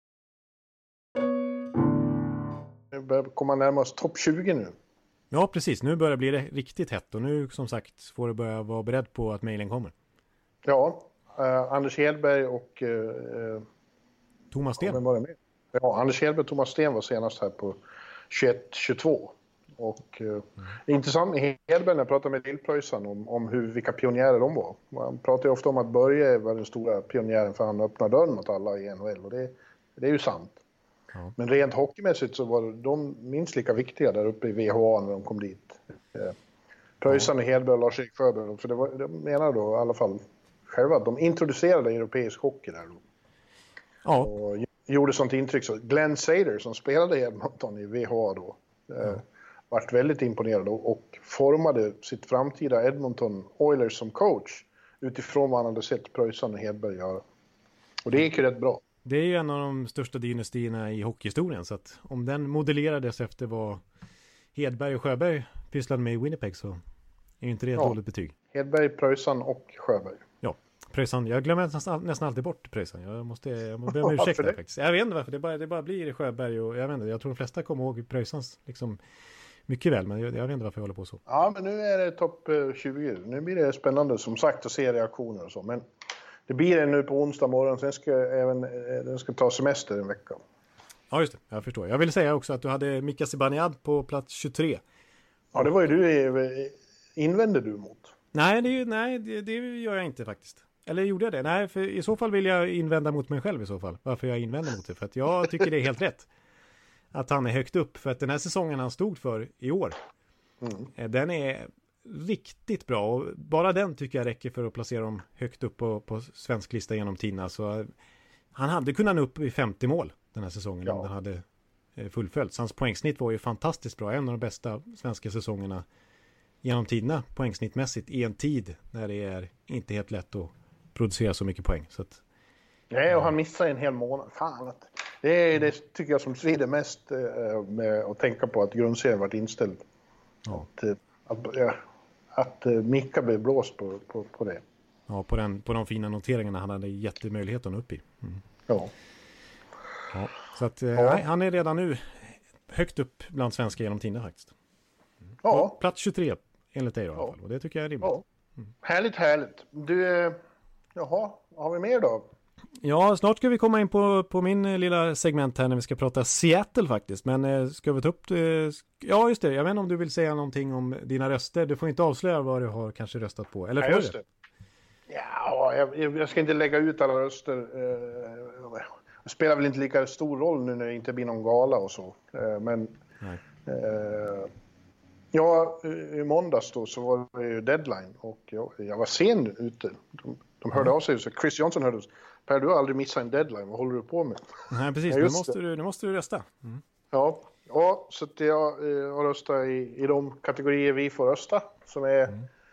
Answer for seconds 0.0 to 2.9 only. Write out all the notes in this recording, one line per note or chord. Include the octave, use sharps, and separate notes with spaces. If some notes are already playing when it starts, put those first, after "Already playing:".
B3 C#5
E2 A2 D3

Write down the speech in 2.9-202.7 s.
Vi börjar komma närmare oss topp 20 nu. Ja, precis. Nu börjar det bli riktigt hett och nu som sagt får du börja vara beredd på att mejlen kommer. Ja, uh, Anders Hedberg och... Uh, Thomas Sten. Ja, Anders Hedberg och Thomas Sten var senast här på 21-22. Och uh, mm. intressant med Hedberg när jag pratar med Lillpröjsan om, om hur, vilka pionjärer de var. Man pratar ju ofta om att Börje var den stora pionjären för han öppnade dörren åt alla i NHL och det, det är ju sant. Ja. Men rent hockeymässigt så var de minst lika viktiga där uppe i VHA när de kom dit. Eh, Pröjsarn, ja. Hedberg och Lars-Erik Sjöberg. För det var, de menar då i alla fall själva att de introducerade europeisk hockey där. Då. Ja. Och gjorde sånt intryck så Glenn Sader som spelade i Edmonton i VHA då. Eh, ja. vart väldigt imponerad och, formade sitt framtida Edmonton Oilers som coach utifrån vad han hade sett Pröjsarn och Hedberg göra. Och det gick ju rätt bra. Det är ju en av de största dynastierna i hockeyhistorien. Så att om den modellerades efter vad Hedberg och Sjöberg pysslade med i Winnipeg så är ju inte det ett ja. dåligt betyg. Hedberg, Pröjsan och Sjöberg. Ja, Pröjsan. Jag glömmer nästan, nästan alltid bort Pröjsan. Jag måste, jag måste be om ursäkt där faktiskt. Jag vet inte varför. Det bara, det bara blir Sjöberg och jag vet inte. Jag tror de flesta kommer ihåg Pröjsans liksom mycket väl. Men jag, jag vet inte varför jag håller på så. Ja, men nu är det topp 20. Eh, nu blir det spännande som sagt att se reaktioner och så. Men det blir det nu på onsdag morgon. Sen ska även, eh, den ska ta semester en vecka. Ja, just det. Jag förstår. Jag vill säga också att du hade Mika Zibanejad på plats 23. Ja, det var ju du invände du mot. Nej, det, nej det, det, gör jag inte faktiskt. Eller gjorde jag det? Nej, för i så fall vill jag invända mot mig själv i så fall. Varför jag invänder mot det. För att jag tycker det är helt rätt. Att han är högt upp. För att den här säsongen han stod för i år. Mm. Eh, den är riktigt bra och bara den tycker jag räcker för att placera dem högt upp på, på svensk lista genom tiderna. Så eh, han hade kunnat nå upp i 50 mål den här säsongen ja. om den hade eh, fullföljts. Hans poängsnitt var ju fantastiskt bra, en av de bästa svenska säsongerna genom tiderna poängsnittmässigt i en tid när det är inte helt lätt att producera så mycket poäng. Så att, Nej, och han missade en hel månad. Fan, att, det är det tycker jag som svider mest eh, med att tänka på att grundserien varit inställd. Ja. Att, att, ja, att uh, Micka blev blåst på, på, på det. Ja, på, den, på de fina noteringarna han hade jättemöjlighet att nå upp i. Mm. Ja. ja. Så att, ja. han är redan nu högt upp bland svenska genom tiderna faktiskt. Ja. På plats 23 enligt dig då, i alla fall. Och det tycker jag är rimligt. Mm. Härligt, härligt. Du, eh, jaha, har vi mer då? Ja, snart ska vi komma in på, på min eh, lilla segment här när vi ska prata Seattle faktiskt. Men eh, ska vi ta upp det? Ja, just det. Jag vet inte om du vill säga någonting om dina röster. Du får inte avslöja vad du har kanske röstat på. Eller får Ja, just det. Ja, jag, jag ska inte lägga ut alla röster. Eh, Det spelar väl inte lika stor roll nu när det inte blir någon gala och så. Eh, Men eh, ja, i måndags då så var det ju deadline och jag, jag var sen ute. De, de hörde av sig, så Chris Johnson hörde av sig. Per, du har aldrig missat en deadline. Vad håller du på med? Nej, precis. Nu, måste du, nu måste du rösta. Ja, ja så att jag eh, har röstat i, i de kategorier vi får rösta. Som är